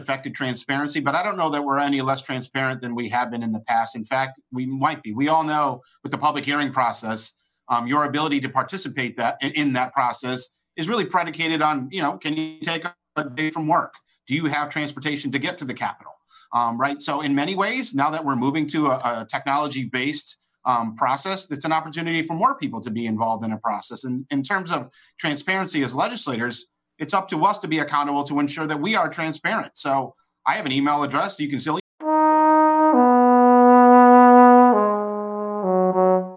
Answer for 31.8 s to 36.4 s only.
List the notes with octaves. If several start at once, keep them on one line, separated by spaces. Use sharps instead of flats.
D#4
B3
G#3
F#3
F#3